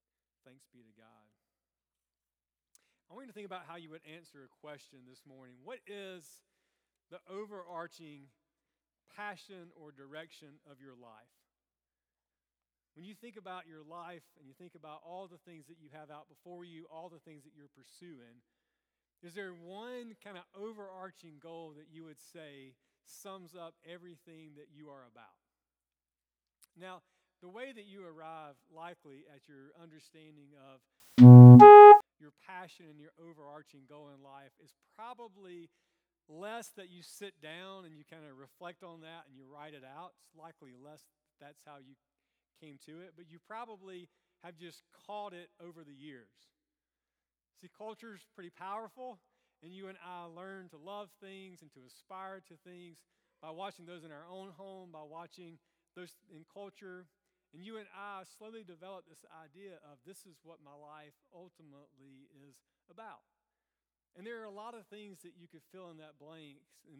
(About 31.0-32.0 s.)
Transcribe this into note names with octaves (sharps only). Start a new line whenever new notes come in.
B2
G#4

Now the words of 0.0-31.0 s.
Thanks be to God. I want you to think about how you would answer a question this morning. What is the overarching passion or direction of your life? When you think about your life and you think about all the things that you have out before you, all the things that you're pursuing, is there one kind of overarching goal that you would say sums up everything that you are about? Now, the way that you arrive likely at your understanding of